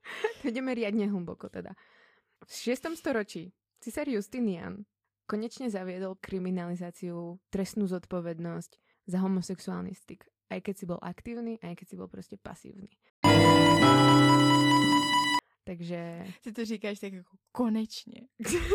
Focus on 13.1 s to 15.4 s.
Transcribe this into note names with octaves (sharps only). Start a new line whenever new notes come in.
G#1 E3 D4 A#4 B4 B5
C3 D4 E4 E5 G#5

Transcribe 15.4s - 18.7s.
Takže... Ty to říkáš tak jako konečně.